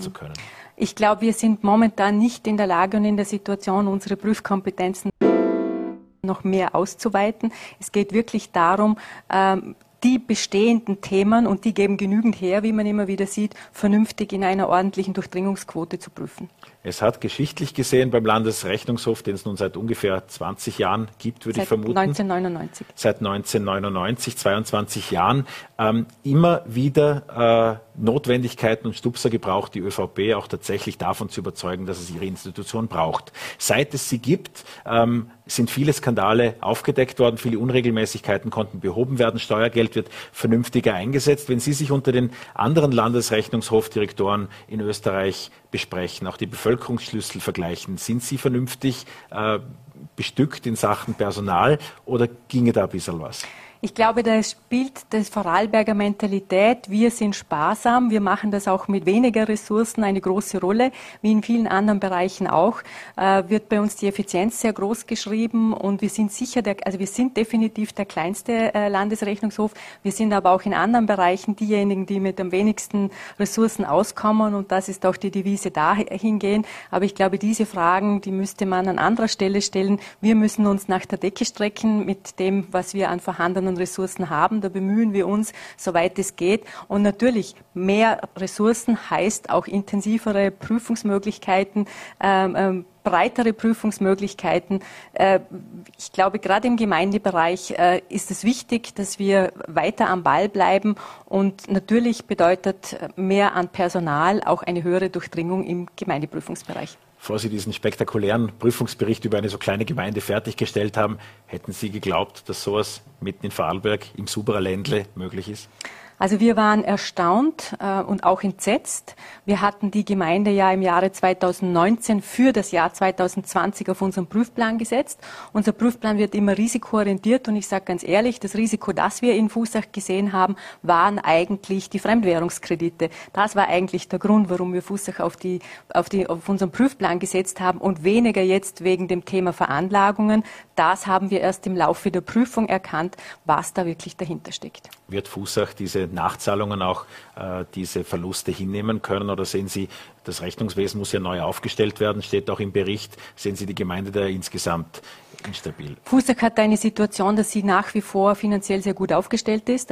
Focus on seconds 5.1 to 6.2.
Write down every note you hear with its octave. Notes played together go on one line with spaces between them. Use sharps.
G3 A3 B3 C4 E4 F4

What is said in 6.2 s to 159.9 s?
noch mehr auszuweiten. Es geht wirklich darum, ähm, die bestehenden Themen, und die geben genügend her, wie man immer wieder sieht, vernünftig in einer ordentlichen Durchdringungsquote zu prüfen. Es hat geschichtlich gesehen beim Landesrechnungshof, den es nun seit ungefähr 20 Jahren gibt, würde seit ich vermuten. 1999. Seit 1999, 22 Jahren, ähm, immer wieder äh, Notwendigkeiten und Stupser gebraucht, die ÖVP auch tatsächlich davon zu überzeugen, dass es ihre Institution braucht. Seit es sie gibt, ähm, sind viele Skandale aufgedeckt worden, viele Unregelmäßigkeiten konnten behoben werden, Steuergeld wird vernünftiger eingesetzt. Wenn Sie sich unter den anderen Landesrechnungshofdirektoren in Österreich besprechen, auch die Bevölkerungsschlüssel vergleichen, sind Sie vernünftig äh, bestückt in Sachen Personal oder ginge da ein bisschen was? Ich glaube, da spielt das Vorarlberger Mentalität. Wir sind sparsam. Wir machen das auch mit weniger Ressourcen eine große Rolle, wie in vielen anderen Bereichen auch. Äh, wird bei uns die Effizienz sehr groß geschrieben und wir sind sicher, der, also wir sind definitiv der kleinste äh, Landesrechnungshof. Wir sind aber auch in anderen Bereichen diejenigen, die mit am wenigsten Ressourcen auskommen und das ist auch die Devise dahingehen. Aber ich glaube, diese Fragen, die müsste man an anderer Stelle stellen. Wir müssen uns nach der Decke strecken mit dem, was wir an vorhandenen an Ressourcen haben. Da bemühen wir uns, soweit es geht. Und natürlich, mehr Ressourcen heißt auch intensivere Prüfungsmöglichkeiten, ähm, ähm, breitere Prüfungsmöglichkeiten. Äh, ich glaube, gerade im Gemeindebereich äh, ist es wichtig, dass wir weiter am Ball bleiben. Und natürlich bedeutet mehr an Personal auch eine höhere Durchdringung im Gemeindeprüfungsbereich bevor Sie diesen spektakulären Prüfungsbericht über eine so kleine Gemeinde fertiggestellt haben, hätten Sie geglaubt, dass sowas mitten in Vorarlberg im Superländle möglich ist? Also wir waren erstaunt äh, und auch entsetzt. Wir hatten die Gemeinde ja im Jahre 2019 für das Jahr 2020 auf unseren Prüfplan gesetzt. Unser Prüfplan wird immer risikoorientiert und ich sage ganz ehrlich, das Risiko, das wir in Fußach gesehen haben, waren eigentlich die Fremdwährungskredite. Das war eigentlich der Grund, warum wir Fußach auf, die, auf, die, auf unseren Prüfplan gesetzt haben und weniger jetzt wegen dem Thema Veranlagungen. Das haben wir erst im Laufe der Prüfung erkannt, was da wirklich dahinter steckt. Wird Fußach diese Nachzahlungen auch äh, diese Verluste hinnehmen können? Oder sehen Sie, das Rechnungswesen muss ja neu aufgestellt werden, steht auch im Bericht, sehen Sie die Gemeinde da insgesamt instabil? Fußak hat eine Situation, dass sie nach wie vor finanziell sehr gut aufgestellt ist.